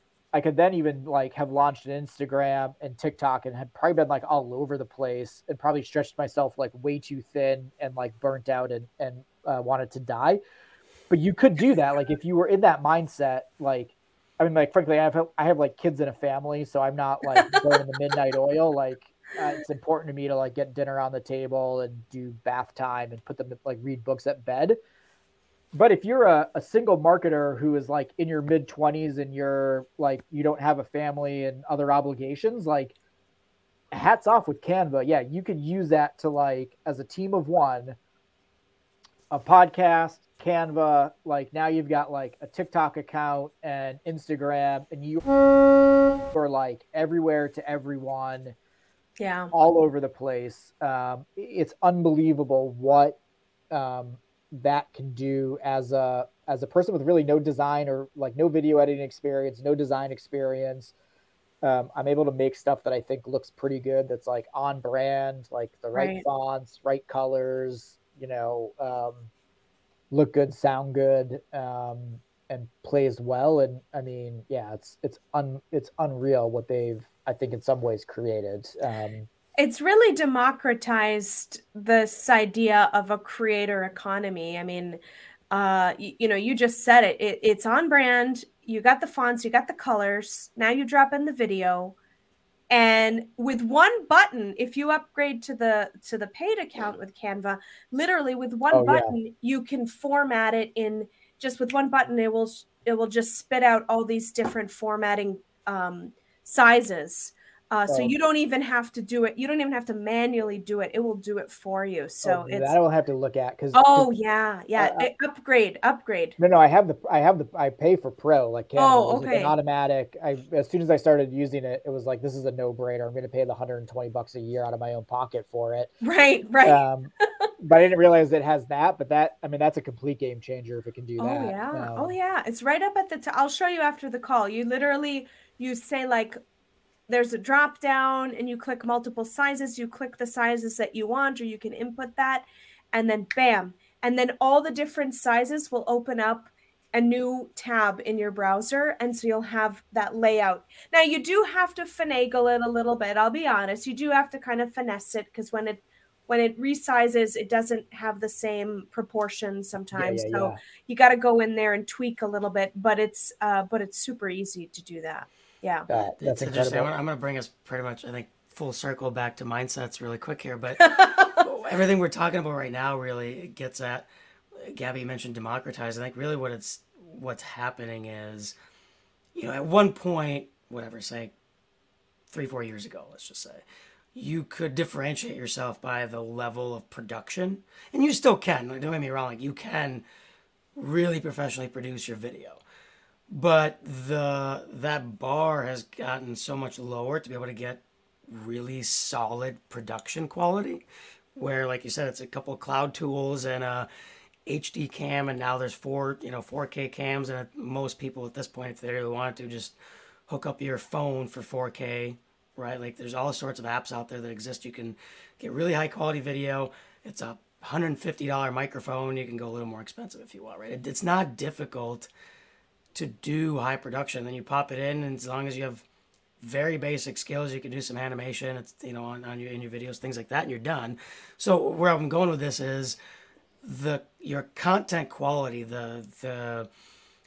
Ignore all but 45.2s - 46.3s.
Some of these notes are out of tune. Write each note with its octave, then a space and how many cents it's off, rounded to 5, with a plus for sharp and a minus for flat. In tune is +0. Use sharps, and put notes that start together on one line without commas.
C#4 -10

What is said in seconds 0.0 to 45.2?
I could then even like have launched an Instagram and TikTok and had probably been like all over the place and probably stretched myself like way too thin and like burnt out and and uh, wanted to die. But you could do that like if you were in that mindset like I mean like frankly I have I have like kids in a family so I'm not like burning the midnight oil like uh, it's important to me to like get dinner on the table and do bath time and put them to, like read books at bed. But if you're a, a single marketer who is like in your mid 20s and you're like you don't have a family and other obligations, like hats off with Canva. Yeah, you could use that to like as a team of one, a podcast, Canva, like now you've got like a TikTok account and Instagram, and you